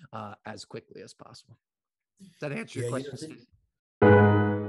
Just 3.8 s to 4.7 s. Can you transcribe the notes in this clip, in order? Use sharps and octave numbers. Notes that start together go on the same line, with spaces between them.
G#2 G#4 B4